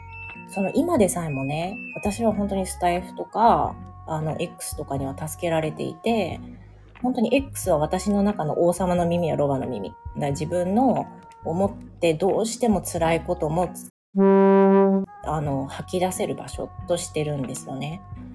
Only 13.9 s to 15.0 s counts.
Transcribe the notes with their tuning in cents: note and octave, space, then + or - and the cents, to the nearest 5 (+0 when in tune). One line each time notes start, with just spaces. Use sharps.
G3 -10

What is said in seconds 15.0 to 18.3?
あの、吐き出せる場所としてるんですよね。